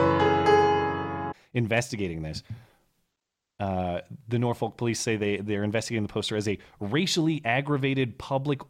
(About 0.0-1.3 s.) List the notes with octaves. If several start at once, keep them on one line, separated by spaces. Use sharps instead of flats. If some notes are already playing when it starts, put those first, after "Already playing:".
Already playing: F#2 C#3 E3 B4 C#5
G#4
G#4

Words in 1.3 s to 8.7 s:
investigating this. Uh, the Norfolk police say they they're investigating the poster as a racially aggravated public